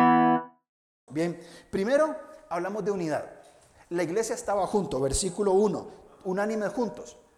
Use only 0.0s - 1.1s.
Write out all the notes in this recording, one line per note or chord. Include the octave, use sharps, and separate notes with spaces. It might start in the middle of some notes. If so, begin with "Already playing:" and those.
Already playing: E3 B3 E4